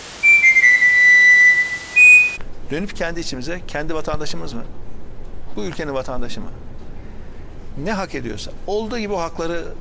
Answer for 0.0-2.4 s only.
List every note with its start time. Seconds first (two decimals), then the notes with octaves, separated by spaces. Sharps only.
0.23 D7
0.43 C7
0.55 C7
0.62 B6
0.81 B6
1.96 D#7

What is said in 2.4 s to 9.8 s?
dönüp kendi içimize kendi vatandaşımız mı? Bu ülkenin vatandaşı mı? Ne hak ediyorsa olduğu gibi o hakları